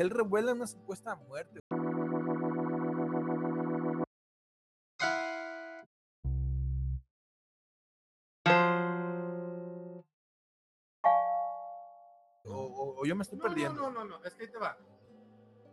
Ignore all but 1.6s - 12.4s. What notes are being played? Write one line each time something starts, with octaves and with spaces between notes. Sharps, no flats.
E3 B3 D4 E4 F#4
E4 F5 F#5 G#5 C6 D#6
C2
F3 F#3 C5
D5 F5 G#5 A5 C#6